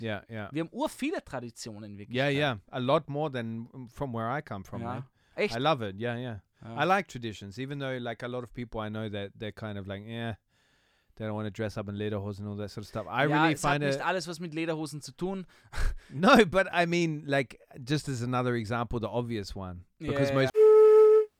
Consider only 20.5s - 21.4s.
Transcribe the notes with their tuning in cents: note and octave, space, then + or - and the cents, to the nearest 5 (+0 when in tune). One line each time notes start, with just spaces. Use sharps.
A4 -35